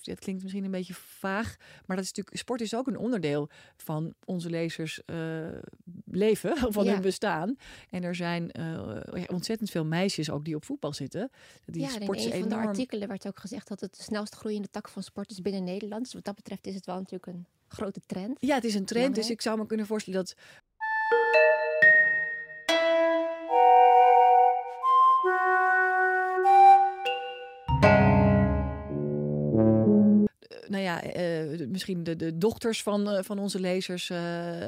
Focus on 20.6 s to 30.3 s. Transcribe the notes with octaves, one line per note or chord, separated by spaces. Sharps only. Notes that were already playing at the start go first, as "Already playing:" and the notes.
A5
A#4
D#5 E7
A#6
E4
B4 F#5 G5 A#5
C6
F#4
G5
B4 E7 F7
D2 C3 A#5
G2 G#3 C#4 E5 F#5 A5
D2
A2
G#3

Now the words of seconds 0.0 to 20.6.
Het klinkt misschien een beetje vaag, maar dat is natuurlijk sport is ook een onderdeel van onze lezers uh, leven, van hun bestaan. En er zijn uh, ontzettend veel meisjes ook die op voetbal zitten. Die ja, sport in een van de artikelen werd ook gezegd dat het de snelst groeiende tak van sport is binnen Nederland. Dus wat dat betreft is het wel natuurlijk een grote trend. Ja, het is een trend. Dus ik zou me kunnen voorstellen dat,